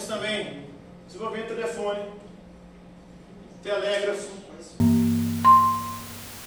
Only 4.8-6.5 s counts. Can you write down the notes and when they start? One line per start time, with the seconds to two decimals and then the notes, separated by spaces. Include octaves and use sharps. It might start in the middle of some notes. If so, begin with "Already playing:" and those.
Already playing: G2 E3 A#3
5.45 C6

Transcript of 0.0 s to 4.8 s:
também desenvolvimento do telefone, telégrafo,